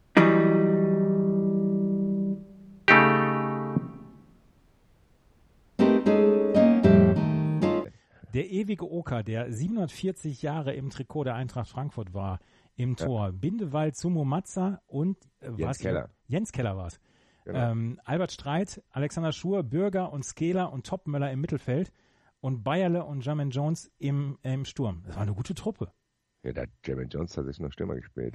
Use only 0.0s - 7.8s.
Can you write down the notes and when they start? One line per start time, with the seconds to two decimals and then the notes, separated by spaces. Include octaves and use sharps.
0.17 E3 F#3 G3 D#4
2.88 C#3 A3 D#4 G4
5.79 A3 C4 D#4 G4 A#4 B4
6.06 G#3 C#4 D#4 G#4 A4
6.54 A#3 B3 C#4 D#4 A#4 D#5
6.83 F2 A2 G3 G4 E5
7.16 D#3 A3
7.61 C#4 D#4 F4 A4 B4